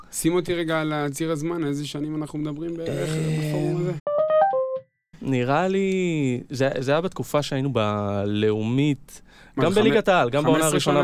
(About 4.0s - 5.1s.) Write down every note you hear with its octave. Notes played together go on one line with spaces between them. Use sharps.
D5
D#5
D#5
G5
C5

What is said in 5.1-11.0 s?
נראה לי, זה, זה היה בתקופה שהיינו בלאומית, גם בליגת העל, גם בעונה 15 הראשונה?